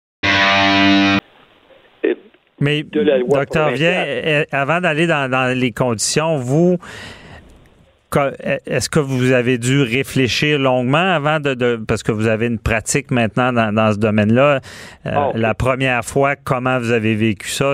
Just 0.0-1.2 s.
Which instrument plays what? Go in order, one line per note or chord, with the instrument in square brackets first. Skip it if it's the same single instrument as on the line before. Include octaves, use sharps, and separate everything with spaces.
[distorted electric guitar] G2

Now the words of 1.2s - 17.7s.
euh, mais, docteur Vien, euh, avant d'aller dans, les conditions, vous, est-ce que vous avez dû réfléchir longuement avant de, parce que vous avez une pratique maintenant dans, ce domaine-là. Ah, la première fois, comment vous avez vécu ça?